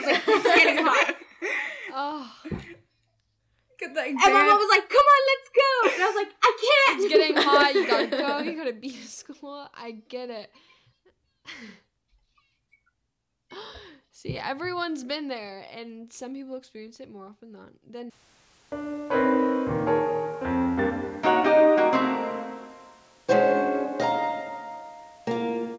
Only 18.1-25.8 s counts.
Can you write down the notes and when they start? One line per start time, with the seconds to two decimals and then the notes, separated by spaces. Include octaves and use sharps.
18.72 D4
19.10 C4 D#4 A#4 B4 C#5
19.67 A#2 D#3
19.87 G#4 A#4 C#5 A5
20.41 F2 C4
20.77 G2 A#3 G4 A6
21.23 A#3 D#4 F#4 C#5 F#5
21.44 D#4 G4 D#5
21.77 G3 A#3 F#4
21.93 A3 A#3 C4
23.28 G#3 C#4 D4 F#4 C5 C#5
24.00 D#5 F5 G#5 A#5
25.27 A#3 F4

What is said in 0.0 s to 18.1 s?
like, it's getting hot. Oh. And my mom was like, "Come on, let's go," and I was like, "I can't." It's getting hot. You gotta go. You gotta be in school. I get it. See, everyone's been there, and some people experience it more often than, than